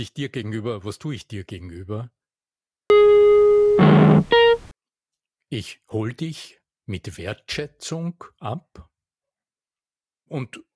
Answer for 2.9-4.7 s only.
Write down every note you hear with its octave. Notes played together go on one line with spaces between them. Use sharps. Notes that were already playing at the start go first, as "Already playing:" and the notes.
Already playing: G#4
F#2 D#3 G#3
A#4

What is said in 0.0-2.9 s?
ich dir gegenüber, was tue ich dir gegenüber?